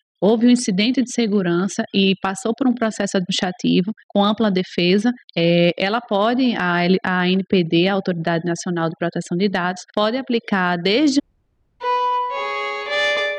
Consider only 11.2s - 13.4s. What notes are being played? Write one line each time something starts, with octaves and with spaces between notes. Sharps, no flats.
B4
G#4 C#5
G#4 D5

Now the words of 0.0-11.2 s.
houve um incidente de segurança e passou por um processo administrativo com ampla defesa, é, ela pode, a, a NPD, a Autoridade Nacional de Proteção de Dados, pode aplicar desde